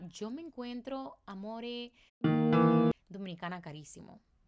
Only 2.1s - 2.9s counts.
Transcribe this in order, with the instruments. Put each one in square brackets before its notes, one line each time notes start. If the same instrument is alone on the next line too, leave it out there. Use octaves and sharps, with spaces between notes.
[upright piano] D#3 [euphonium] A#3
[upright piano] E3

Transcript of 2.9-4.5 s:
dominicana carísimo.